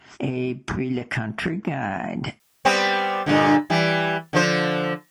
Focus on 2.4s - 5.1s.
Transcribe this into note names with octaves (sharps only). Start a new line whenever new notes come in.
G3 B3 C4
G2 A#2 D3
E3 G3
D3 F3 C5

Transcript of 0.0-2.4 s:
et puis le Country Guide.